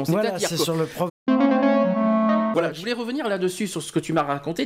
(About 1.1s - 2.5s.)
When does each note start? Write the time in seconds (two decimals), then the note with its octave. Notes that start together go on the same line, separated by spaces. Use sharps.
1.28 A3 C4
1.38 A#3 C#4
1.47 A3 C4
1.63 C#4
1.84 F#3
1.95 A3
2.29 D#4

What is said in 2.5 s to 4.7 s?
Voilà, je voulais revenir là-dessus sur ce que tu m'as raconté.